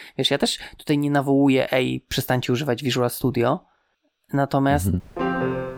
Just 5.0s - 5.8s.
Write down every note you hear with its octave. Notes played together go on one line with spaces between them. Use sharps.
F3 C4 G4
C3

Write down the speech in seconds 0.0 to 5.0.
Wiesz, ja też tutaj nie nawołuję, ej, przestańcie używać Visual Studio, natomiast Mhm.